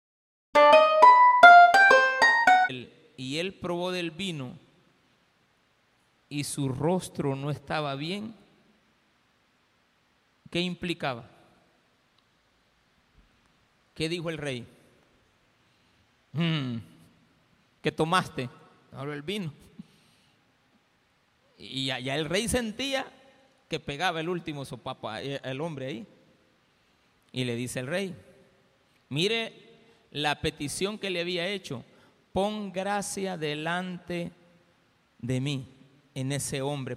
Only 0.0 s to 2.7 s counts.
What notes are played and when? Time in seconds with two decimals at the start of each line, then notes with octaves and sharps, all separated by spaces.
0.55 D4
0.73 D#5
1.02 B5
1.43 F5
1.74 G5
1.91 C5
2.22 A#5
2.47 F#5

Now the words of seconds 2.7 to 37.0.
él y él probó del vino y su rostro no estaba bien, ¿qué implicaba? ¿Qué dijo el rey? Hmm que tomaste. Ahora el vino. Y ya, el rey sentía que pegaba el último sopapa eh, el hombre ahí. Y le dice el rey, mire la petición que le había hecho, pon gracia delante de mí en ese hombre,